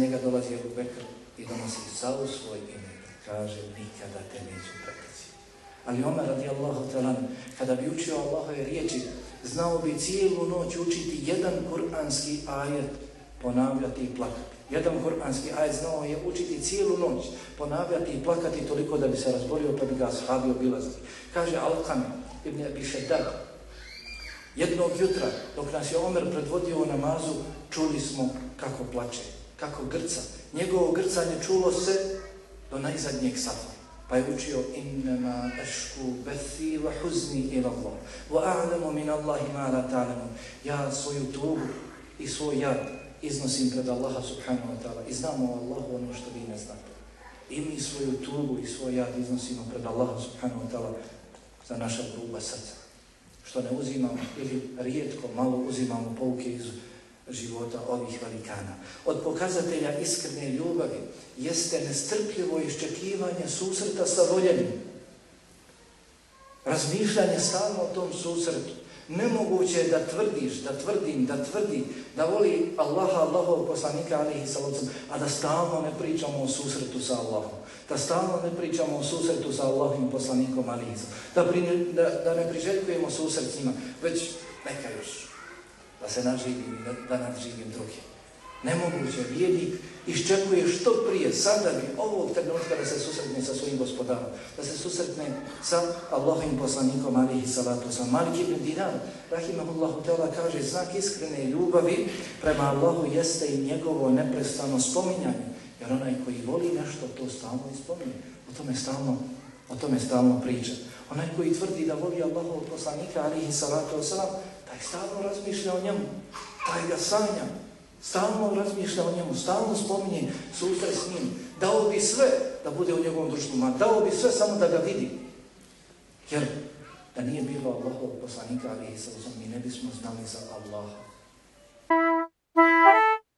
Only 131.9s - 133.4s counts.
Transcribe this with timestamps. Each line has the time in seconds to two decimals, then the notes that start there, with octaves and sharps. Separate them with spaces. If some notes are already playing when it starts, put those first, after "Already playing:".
Already playing: E4
132.54 E4
132.83 G4
132.93 A4